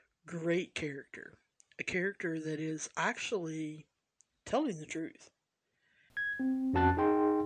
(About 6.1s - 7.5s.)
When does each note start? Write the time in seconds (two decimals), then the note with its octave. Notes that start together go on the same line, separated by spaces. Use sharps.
6.17 G#6
6.40 C4
6.73 F2 C#4 F#4 A5 F#6 A6
6.97 D#4 G#4 G5 C6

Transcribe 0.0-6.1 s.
great character. A character that is actually telling the truth.